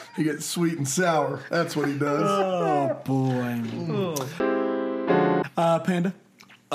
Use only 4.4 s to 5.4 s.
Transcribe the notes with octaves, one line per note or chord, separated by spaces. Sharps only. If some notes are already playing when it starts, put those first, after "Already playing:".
Already playing: G#3 C4 E4 G4
D3 F3 G#3 C#4 F#4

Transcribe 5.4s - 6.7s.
Uh, Panda.